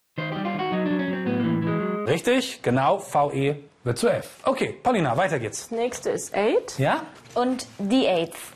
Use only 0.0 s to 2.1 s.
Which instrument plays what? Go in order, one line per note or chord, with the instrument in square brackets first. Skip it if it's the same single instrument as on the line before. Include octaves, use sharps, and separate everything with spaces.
[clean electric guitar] D#3 C5
G3 G4
F4
D#3 F#4
F#3 D#4
F#3 D4
C#4
F#3
C4
A2 B3
E3 A#3
E3 G#3
F#3